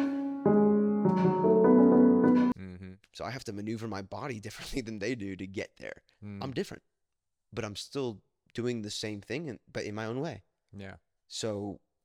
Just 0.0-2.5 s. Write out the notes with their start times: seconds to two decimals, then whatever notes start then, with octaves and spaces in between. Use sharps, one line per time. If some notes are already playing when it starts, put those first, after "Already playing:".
Already playing: C#4
0.46 G#3
1.05 F#3
1.24 F#3
1.44 A3
1.64 B3
1.78 C#4
1.92 B3
2.24 B3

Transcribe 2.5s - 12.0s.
hmm So I have to maneuver my body differently than they do to get there. mm, I'm different, but I'm still doing the same thing, in, but in my own way. yeah. So